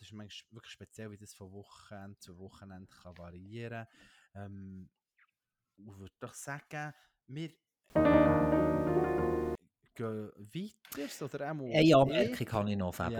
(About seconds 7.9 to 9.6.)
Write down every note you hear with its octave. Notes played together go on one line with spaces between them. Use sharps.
D#2 D#4
D4
D#2 D#4
D#2 D4
D#2
D#4
F#3 D4
D#2
D#3 F4
F#4
D#2 F4
D#2 F4
D#3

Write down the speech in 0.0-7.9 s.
Das ist wirklich speziell, wie das von Wochenende zu Wochenende kann variieren kann. Ähm, ich würde doch sagen, wir